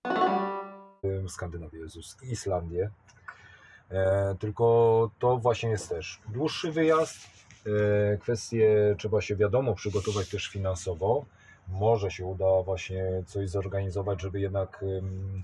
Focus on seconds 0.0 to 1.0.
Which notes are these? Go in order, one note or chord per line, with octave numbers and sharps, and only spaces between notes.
B3
F#4
A3
F#4
G3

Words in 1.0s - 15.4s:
y, Skandynawię, Jezus, Islandię. E, tylko to właśnie jest też dłuższy wyjazd. E, kwestie trzeba się wiadomo przygotować też finansowo. Może się uda właśnie coś zorganizować, żeby jednak